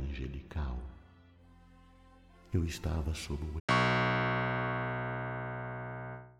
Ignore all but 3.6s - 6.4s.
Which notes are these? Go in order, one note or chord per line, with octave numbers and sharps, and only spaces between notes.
B1 C#6